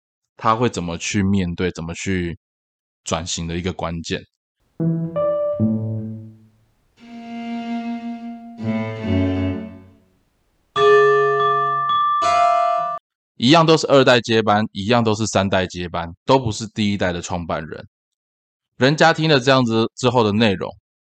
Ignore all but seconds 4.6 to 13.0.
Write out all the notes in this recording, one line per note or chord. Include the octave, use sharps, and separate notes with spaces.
E3
D5
A2
A#3
A2
F#2 A3
C#3 D6 A6
D6
D6
E4 B4 F5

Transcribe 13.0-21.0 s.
一样都是二代接班，一样都是三代接班，都不是第一代的创办人。人家听了这样子之后的内容，